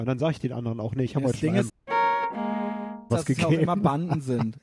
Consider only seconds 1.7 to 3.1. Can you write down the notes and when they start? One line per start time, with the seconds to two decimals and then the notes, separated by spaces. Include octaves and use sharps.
1.89 A#4 C#5
2.34 G#3 A#3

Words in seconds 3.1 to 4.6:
was dass es auch gegeben. immer Banden sind.